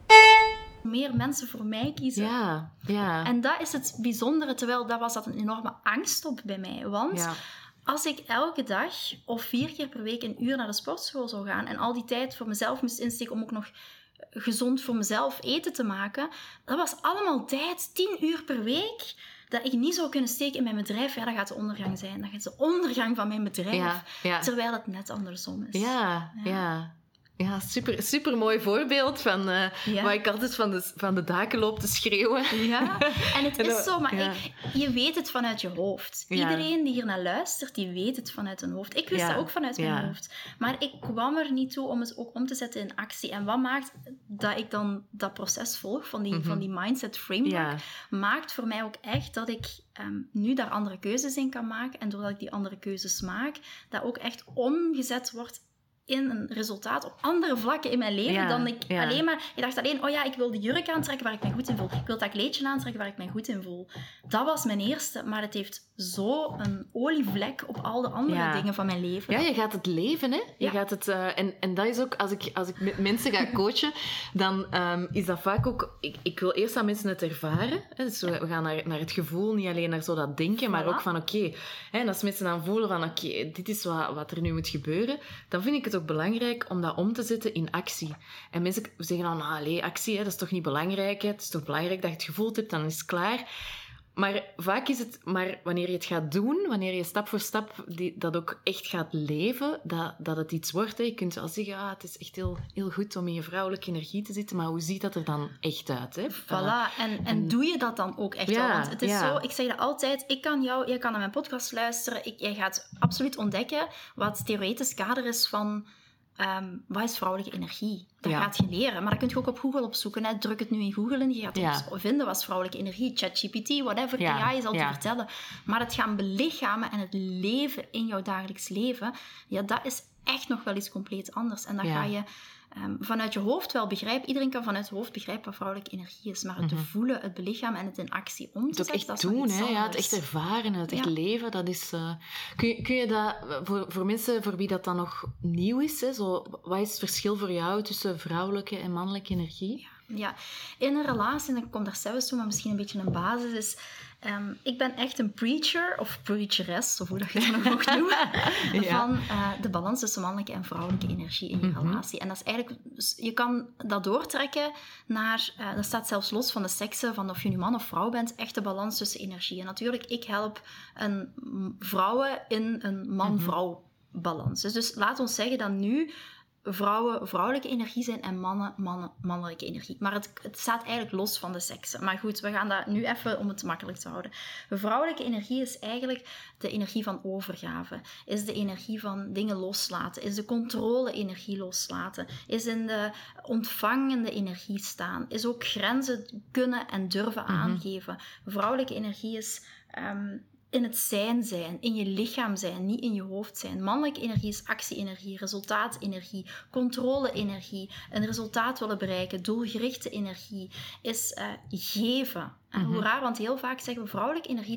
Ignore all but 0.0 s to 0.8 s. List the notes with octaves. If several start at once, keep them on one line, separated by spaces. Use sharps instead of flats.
A4